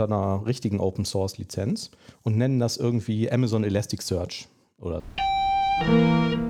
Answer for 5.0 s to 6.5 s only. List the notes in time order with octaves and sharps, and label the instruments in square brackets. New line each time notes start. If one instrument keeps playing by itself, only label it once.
[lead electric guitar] G5
[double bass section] E3 A#3 [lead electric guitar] A#4